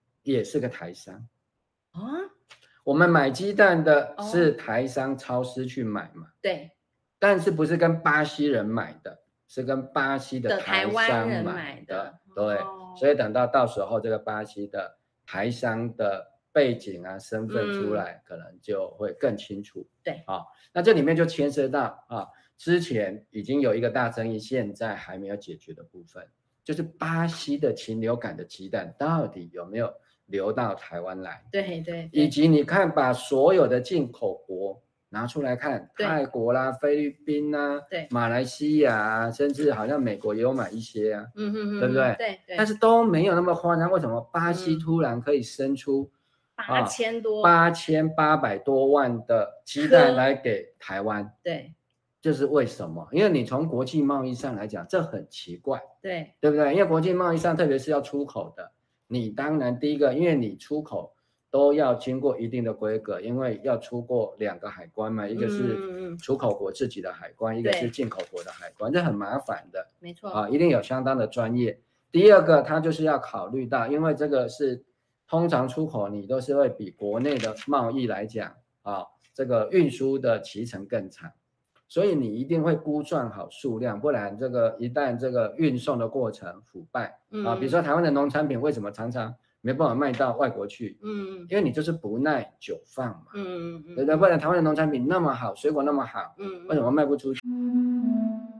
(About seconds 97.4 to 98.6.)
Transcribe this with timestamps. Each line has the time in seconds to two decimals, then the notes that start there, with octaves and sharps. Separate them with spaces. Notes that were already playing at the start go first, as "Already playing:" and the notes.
97.45 B3
97.72 B3
98.01 A3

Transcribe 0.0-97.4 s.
也是个台商啊。我们买鸡蛋的是台商超市去买嘛？对，但是不是跟巴西人买的，是跟巴西的台商买的。对，所以等到到时候这个巴西的台商的背景啊、身份出来，可能就会更清楚。对，啊，那这里面就牵涉到啊，之前已经有一个大争议，现在还没有解决的部分，就是巴西的禽流感的鸡蛋到底有没有？流到台湾来，对对，对，以及你看，把所有的进口国拿出来看，泰国啦、菲律宾啦、对，马来西亚啊，甚至好像美国也有买一些啊，嗯哼哼，对不对？对对。但是都没有那么夸张，为什么巴西突然可以生出八千多、八千八百多万的鸡蛋来给台湾？对，就是为什么？因为你从国际贸易上来讲，这很奇怪，对，对不对？因为国际贸易上，特别是要出口的。你当然第一个，因为你出口都要经过一定的规格，因为要出过两个海关嘛，一个是出口国自己的海关，嗯、一个是进口国的海关，这很麻烦的。没错啊，一定有相当的专业。第二个，它就是要考虑到，因为这个是通常出口，你都是会比国内的贸易来讲啊，这个运输的期程更长。所以你一定会估算好数量，不然这个一旦这个运送的过程腐败，嗯、啊，比如说台湾的农产品为什么常常没办法卖到外国去？嗯，因为你就是不耐久放嘛。嗯嗯嗯。不然台湾的农产品那么好，水果那么好，嗯，为什么卖不出去？